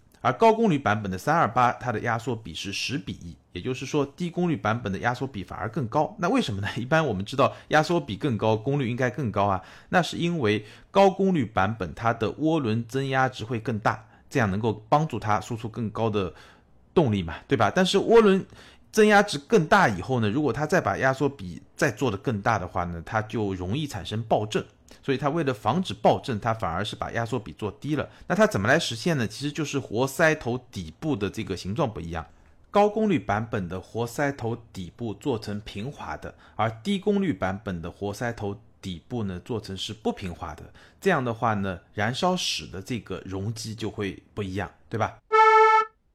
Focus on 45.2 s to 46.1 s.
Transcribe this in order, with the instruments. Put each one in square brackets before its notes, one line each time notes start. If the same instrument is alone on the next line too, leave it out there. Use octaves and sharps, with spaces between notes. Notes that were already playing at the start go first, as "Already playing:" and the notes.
[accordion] A4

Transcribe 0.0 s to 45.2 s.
而高功率版本的三二八，它的压缩比是十比一，也就是说低功率版本的压缩比反而更高。那为什么呢？一般我们知道压缩比更高，功率应该更高啊。那是因为高功率版本它的涡轮增压值会更大，这样能够帮助它输出更高的动力嘛，对吧？但是涡轮增压值更大以后呢，如果它再把压缩比再做得更大的话呢，它就容易产生爆震。所以它为了防止爆震，它反而是把压缩比做低了。那它怎么来实现呢？其实就是活塞头底部的这个形状不一样。高功率版本的活塞头底部做成平滑的，而低功率版本的活塞头底部呢做成是不平滑的。这样的话呢，燃烧室的这个容积就会不一样，对吧？